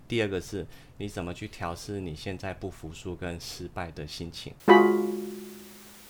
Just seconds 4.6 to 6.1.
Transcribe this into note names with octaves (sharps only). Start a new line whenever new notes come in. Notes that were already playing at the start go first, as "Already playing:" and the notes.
G#3 F4 F#4 G#4 B5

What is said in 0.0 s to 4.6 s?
第二个是你怎么去调试你现在不服输跟失败的心情？